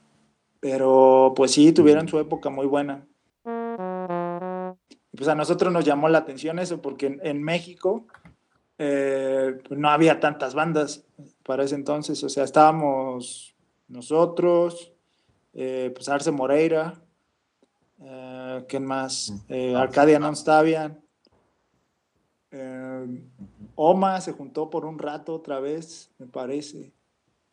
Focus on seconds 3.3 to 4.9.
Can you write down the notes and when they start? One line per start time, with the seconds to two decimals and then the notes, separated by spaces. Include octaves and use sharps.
3.46 A#3
3.78 F#3
4.08 F3
4.40 F#3